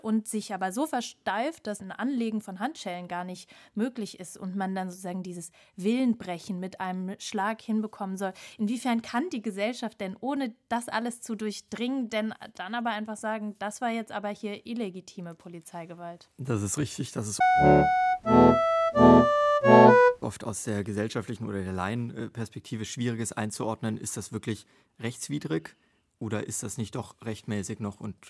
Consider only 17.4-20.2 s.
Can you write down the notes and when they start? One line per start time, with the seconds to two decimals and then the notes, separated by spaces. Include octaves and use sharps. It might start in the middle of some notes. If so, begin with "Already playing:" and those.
Already playing: F#5
17.57 D2 D3 F#3
18.26 E2 B2 A3 E5
18.94 E2 B2 A3 D5
19.63 B2 A3 C#5
19.87 B4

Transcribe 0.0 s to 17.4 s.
und sich aber so versteift, dass ein Anlegen von Handschellen gar nicht möglich ist und man dann sozusagen dieses Willenbrechen mit einem Schlag hinbekommen soll. Inwiefern kann die Gesellschaft denn, ohne das alles zu durchdringen, denn dann aber einfach sagen, das war jetzt aber hier illegitime Polizeigewalt? Das ist richtig, dass es